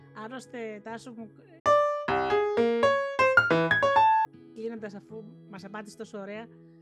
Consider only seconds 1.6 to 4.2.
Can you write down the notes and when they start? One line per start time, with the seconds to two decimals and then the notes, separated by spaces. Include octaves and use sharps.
1.66 D5
2.08 C2
2.30 G#4
2.57 A#3
2.83 C#5
3.19 C5
3.37 F6
3.50 E3
3.71 G#6
3.83 C#5
3.96 A5